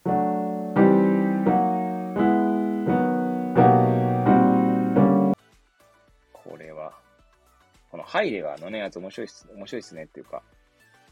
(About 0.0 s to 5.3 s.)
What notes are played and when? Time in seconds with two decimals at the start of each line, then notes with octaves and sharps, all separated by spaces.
0.05 F#3 A3 D4
0.76 E3 G3 C4 D#4 G4
1.46 F#3 A#3 D#4
2.16 G#3 B3 E4
2.86 D#3 F#3 B3
3.55 B2 F#3 A#3 D#4 G4
4.26 A#2 G3 C4 D#4 F#4
4.96 D3 G3 A#3 C#4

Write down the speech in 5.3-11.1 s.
これは、このハイデガーのね、やつ面白いっす、面白いっすねっていうか、